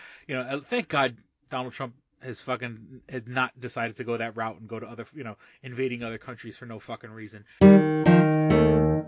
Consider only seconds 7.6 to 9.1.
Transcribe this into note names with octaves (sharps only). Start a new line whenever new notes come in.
D#3 G3
D#3 F3
D#2 A3